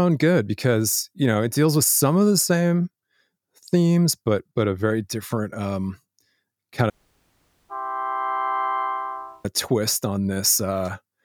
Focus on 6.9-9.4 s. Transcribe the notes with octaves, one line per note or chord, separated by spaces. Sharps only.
E4 G4 C6